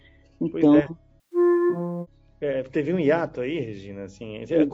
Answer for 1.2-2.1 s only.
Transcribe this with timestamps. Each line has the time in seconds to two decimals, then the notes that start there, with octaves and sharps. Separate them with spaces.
1.33 F4
1.72 F3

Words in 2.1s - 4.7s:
é, teve um hiato aí, Regina, assim,